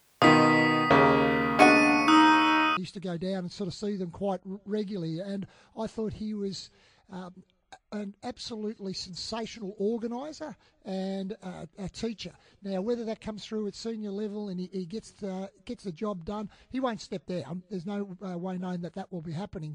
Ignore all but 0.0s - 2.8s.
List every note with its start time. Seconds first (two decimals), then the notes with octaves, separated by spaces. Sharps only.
0.22 B2 D#3 F4 D#6 B6
0.90 D#2 C#3 A#3
1.59 G#3 B3 D4 F#4 C#6 C#7 D#7
2.08 D#4 D#6 E6 F#6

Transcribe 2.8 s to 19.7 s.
used to go down and sort of see them quite regularly. And I thought he was um, an absolutely sensational organiser and uh, a teacher. Now, whether that comes through at senior level and he, he gets the, gets the job done, he won't step down. There's no uh, way known that that will be happening.